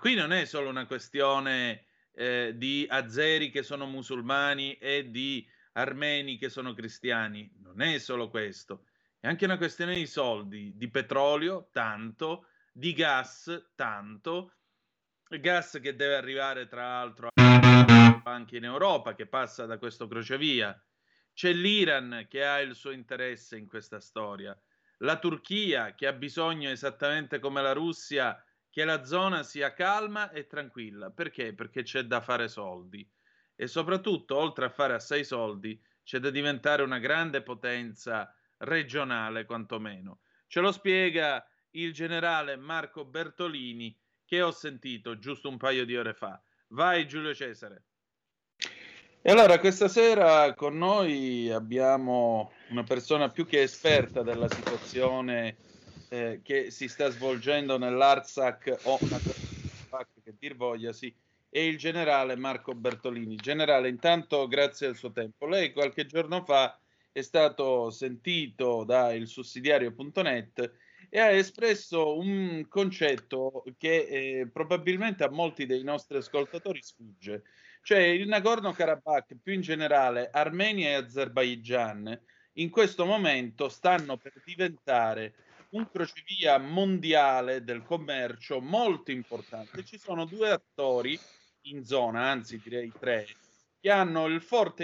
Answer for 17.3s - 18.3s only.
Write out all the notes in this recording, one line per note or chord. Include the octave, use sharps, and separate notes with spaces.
B2
B2
A#2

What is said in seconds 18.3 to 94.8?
anche in Europa, che passa da questo crocevia. C'è l'Iran che ha il suo interesse in questa storia la Turchia che ha bisogno esattamente come la Russia che la zona sia calma e tranquilla. Perché? Perché c'è da fare soldi e soprattutto, oltre a fare assai soldi, c'è da diventare una grande potenza regionale, quantomeno. Ce lo spiega il generale Marco Bertolini, che ho sentito giusto un paio di ore fa. Vai Giulio Cesare. E allora questa sera con noi abbiamo una persona più che esperta della situazione eh, che si sta svolgendo nell'Artsakh o che dir voglia, sì, e il generale Marco Bertolini. Generale, intanto grazie al suo tempo. Lei qualche giorno fa è stato sentito da il sussidiario.net e ha espresso un concetto che eh, probabilmente a molti dei nostri ascoltatori sfugge, cioè il Nagorno-Karabakh, più in generale Armenia e Azerbaijan, in questo momento stanno per diventare un crocevia mondiale del commercio molto importante. Ci sono due attori in zona, anzi direi tre, che hanno il forte